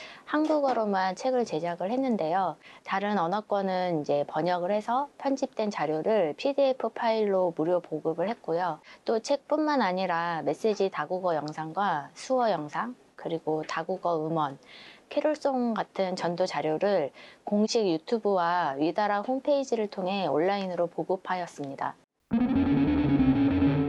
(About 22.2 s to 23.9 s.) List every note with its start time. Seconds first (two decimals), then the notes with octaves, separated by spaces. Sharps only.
22.33 A#3
22.40 B3
22.49 C4
22.55 F2 C#4
22.66 C#4
22.71 D3
22.77 C#4
22.87 D#2 D4
22.98 D4
23.04 C#3
23.09 C#4
23.19 C2 C4
23.34 A#2 C#4
23.50 F2 C#4
23.61 C#4
23.66 D3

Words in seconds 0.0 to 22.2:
한국어로만 책을 제작을 했는데요. 다른 언어권은 이제 번역을 해서 편집된 자료를 PDF 파일로 무료 보급을 했고요. 또 책뿐만 아니라 메시지 다국어 영상과 수어 영상, 그리고 다국어 음원, 캐롤송 같은 전도 자료를 공식 유튜브와 위다라 홈페이지를 통해 온라인으로 보급하였습니다.